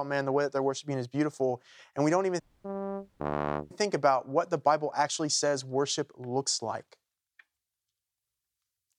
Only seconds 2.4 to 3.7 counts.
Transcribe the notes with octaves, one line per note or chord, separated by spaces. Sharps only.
G3
D2